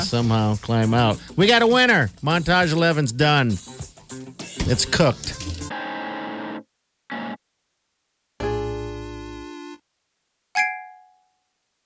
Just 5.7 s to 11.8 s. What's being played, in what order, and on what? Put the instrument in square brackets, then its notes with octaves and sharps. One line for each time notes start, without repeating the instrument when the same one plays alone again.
[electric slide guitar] A2 C#4 D#4 C5 G5 G#5
G#2 A#3 C#4
[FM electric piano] A#1 A2 [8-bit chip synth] D4 F4 [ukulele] G#4 D5
[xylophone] F#5 G#5 G#6 C7 D7